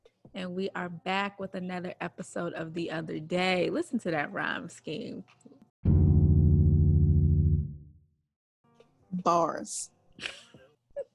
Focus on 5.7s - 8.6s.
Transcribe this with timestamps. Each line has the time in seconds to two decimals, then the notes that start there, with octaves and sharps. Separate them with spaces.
5.85 F1 D2 G#2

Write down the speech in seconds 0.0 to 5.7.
And we are back with another episode of the other day. Listen to that rhyme scheme.